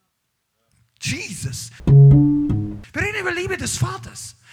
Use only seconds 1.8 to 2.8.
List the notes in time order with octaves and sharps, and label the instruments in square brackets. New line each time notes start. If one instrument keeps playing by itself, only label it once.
[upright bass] C#3
D4
G#2